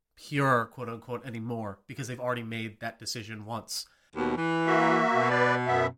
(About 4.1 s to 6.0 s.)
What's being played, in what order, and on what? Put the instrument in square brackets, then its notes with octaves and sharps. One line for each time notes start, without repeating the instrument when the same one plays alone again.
[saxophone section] D#2 B2
E3
[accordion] A#3 F#4 E5
[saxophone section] B2
[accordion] B4 D5
F#2 B3 E5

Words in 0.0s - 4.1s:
pure quote unquote anymore because they've already made that decision once